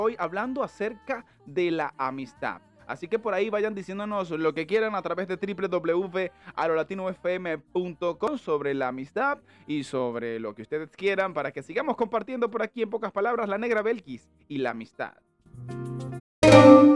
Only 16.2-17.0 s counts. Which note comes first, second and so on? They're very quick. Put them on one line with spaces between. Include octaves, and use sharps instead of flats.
D#4 C4 D4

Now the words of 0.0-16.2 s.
hoy hablando acerca de la amistad. Así que por ahí vayan diciéndonos lo que quieran a través de www.alolatinofm.com sobre la amistad y sobre lo que ustedes quieran para que sigamos compartiendo por aquí en pocas palabras la Negra Belkis y la amistad.